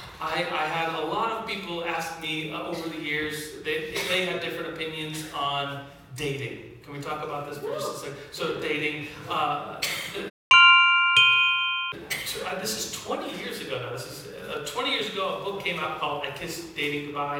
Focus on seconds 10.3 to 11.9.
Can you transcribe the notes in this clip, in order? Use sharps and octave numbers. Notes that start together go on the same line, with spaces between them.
C6 F6 D7 F7
D#7 G7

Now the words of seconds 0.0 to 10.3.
I, I, had a lot of people ask me uh, over the years, they, they had different opinions on dating. Can we talk about this for just a second? So, dating, uh,